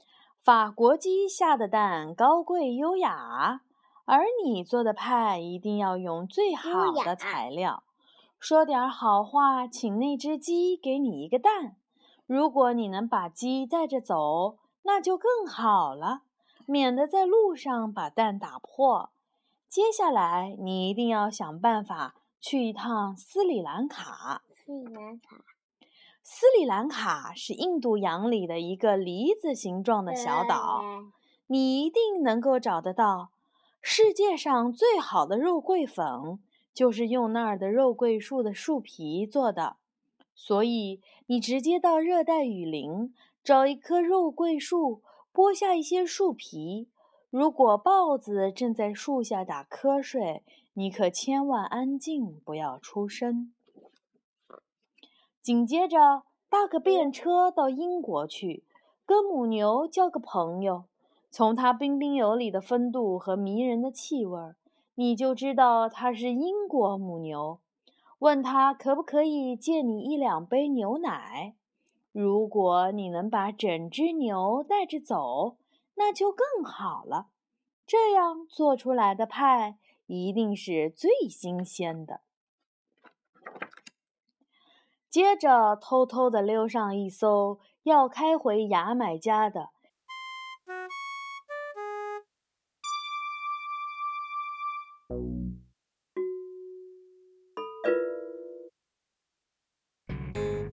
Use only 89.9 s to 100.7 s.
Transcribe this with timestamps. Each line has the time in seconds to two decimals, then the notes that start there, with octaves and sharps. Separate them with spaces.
90.09 C6
90.69 F#4
90.90 C#6
91.50 D5
91.76 G#4
92.84 D6
95.10 B1
96.17 F#4
97.57 A4 B5
97.84 E4 F4 A#4 B4 D5 E5
100.09 C2 D3 F#3
100.35 G1 A2 G#3 C5